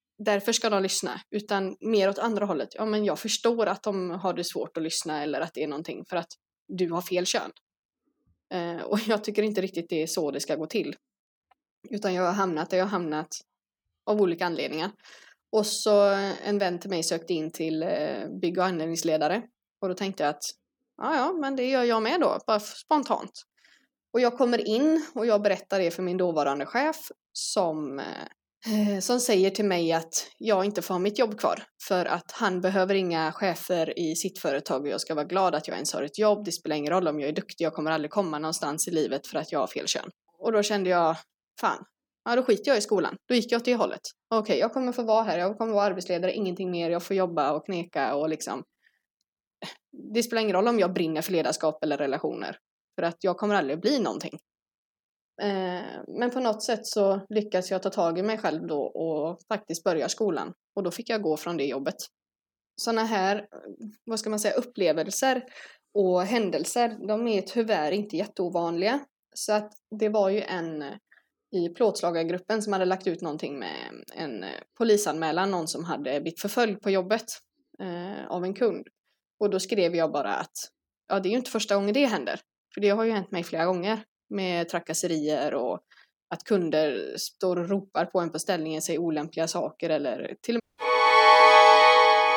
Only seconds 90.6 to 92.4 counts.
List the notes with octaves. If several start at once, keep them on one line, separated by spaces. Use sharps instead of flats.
A4 B4 D#5 G#5 C#6